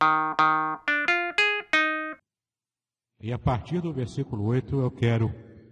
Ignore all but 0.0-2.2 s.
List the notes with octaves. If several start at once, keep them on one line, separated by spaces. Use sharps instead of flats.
D#3
D#3
D4
F4
G#4
D#4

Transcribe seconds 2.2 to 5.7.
E a partir do versículo 8 eu quero